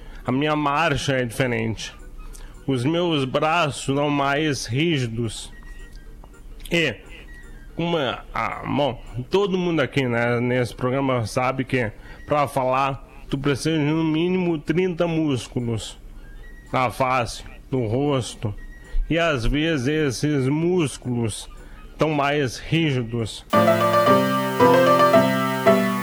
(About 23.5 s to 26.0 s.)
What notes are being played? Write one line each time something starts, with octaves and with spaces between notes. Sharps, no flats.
A2 F3 D5
E5
D5
D5
C3 G3 D5
C3 F3 B4
C5
D5
D5
C3 G3 E5
B2 G3 E5